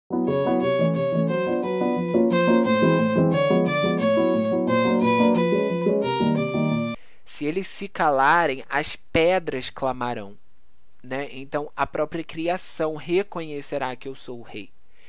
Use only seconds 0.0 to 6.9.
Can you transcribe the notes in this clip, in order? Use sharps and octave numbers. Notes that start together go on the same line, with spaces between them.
F#3 B3 E4
C#3 C#5
F#3 B3 E4
C3 C#5
E3 A3 C#4
C3 C#5
E3 A3 C#4
F#3 C5
B3 D4 F4
F#3 B4
B3 D4 F4
F3
A#3 C#4 F4
F3 C5
A#3 C#4 F4
A2 C5
E3 G#3 C4 E4
A2
E3 G#3 C4 E4
D3 C#5
F3 G#3 B3
D3 D5
F3 G#3 B3
A2 C#5
F#3 B3 E4
A2
F#3 B3 E4
A#2 C5
F#3 A#3 D4
A#2 B4
F#3 A#3 D4
F3 B4
G#3 C#4
F3
G#3 C#4
C3 A#4
D#3 G3 A#3
C3 D5
D#3 G3 A#3
A#2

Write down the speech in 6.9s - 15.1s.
se eles se calarem, as pedras clamarão. Né? Então a própria criação reconhecerá que eu sou o rei.